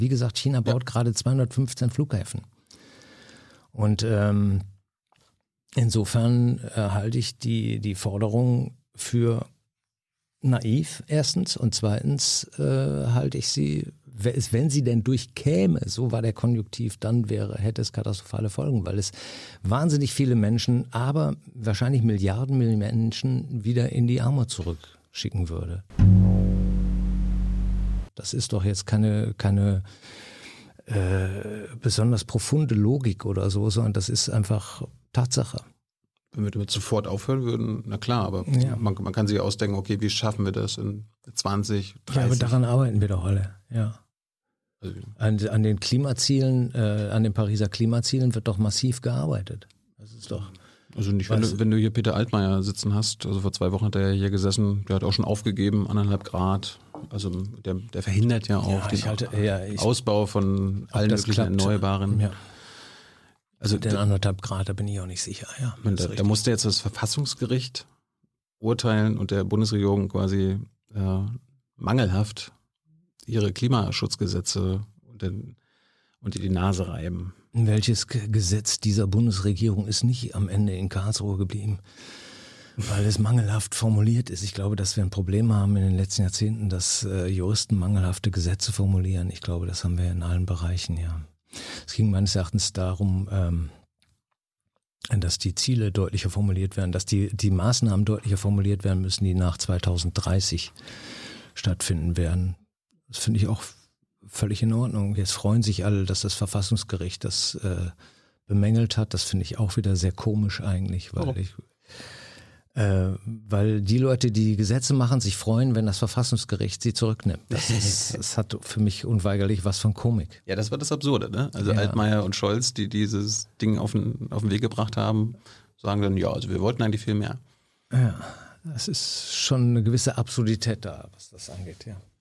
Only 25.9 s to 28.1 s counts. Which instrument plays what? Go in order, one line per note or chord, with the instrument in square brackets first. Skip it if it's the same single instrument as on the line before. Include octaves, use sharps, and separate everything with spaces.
[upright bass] G1 F#3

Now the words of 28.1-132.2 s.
Das ist doch jetzt keine, keine äh, besonders profunde Logik oder so, sondern das ist einfach Tatsache. Wenn wir damit sofort aufhören würden, na klar, aber Ja. man, man kann sich ausdenken, okay, wie schaffen wir das in 20, 30? Ja, aber daran arbeiten wir doch alle, ja. also, An, an den Klimazielen, äh, an den Pariser Klimazielen wird doch massiv gearbeitet. Das ist doch. also nicht, wenn du, wenn du hier Peter Altmaier sitzen hast, also vor zwei Wochen hat er ja hier gesessen, der hat auch schon aufgegeben, anderthalb Grad. Also der, der verhindert ja auch Ja, den halte- ja, ich- Ausbau von allen möglichen klappt. Erneuerbaren. Ja, Also den anderthalb Grad, da bin ich auch nicht sicher. Ja, da, da musste jetzt das Verfassungsgericht urteilen und der Bundesregierung quasi äh, mangelhaft ihre Klimaschutzgesetze und, den, und die Nase reiben. Welches Gesetz dieser Bundesregierung ist nicht am Ende in Karlsruhe geblieben? Weil es mangelhaft formuliert ist. Ich glaube, dass wir ein Problem haben in den letzten Jahrzehnten, dass äh, Juristen mangelhafte Gesetze formulieren. Ich glaube, das haben wir in allen Bereichen, ja. Es ging meines Erachtens darum, ähm, dass die Ziele deutlicher formuliert werden, dass die, die Maßnahmen deutlicher formuliert werden müssen, die nach 2030 stattfinden werden. Das finde ich auch völlig in Ordnung. Jetzt freuen sich alle, dass das Verfassungsgericht das äh, bemängelt hat. Das finde ich auch wieder sehr komisch eigentlich, weil Warum? ich äh, weil die Leute, die Gesetze machen, sich freuen, wenn das Verfassungsgericht sie zurücknimmt. Das, ist, das hat für mich unweigerlich was von Komik. Ja, das war das Absurde, ne? Also ja. Altmaier und Scholz, die dieses Ding auf den, auf den Weg gebracht haben, sagen dann, ja, also wir wollten eigentlich viel mehr. Ja, das ist schon eine gewisse Absurdität da, was das angeht, ja.